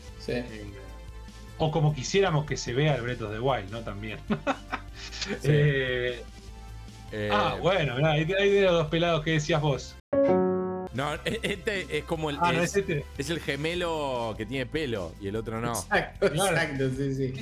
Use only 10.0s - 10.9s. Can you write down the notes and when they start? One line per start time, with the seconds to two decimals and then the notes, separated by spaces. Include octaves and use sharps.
10.13 C#4
10.28 F#3